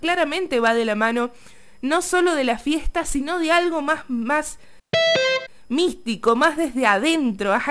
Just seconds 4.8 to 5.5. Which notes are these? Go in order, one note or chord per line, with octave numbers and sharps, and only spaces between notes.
E5
C5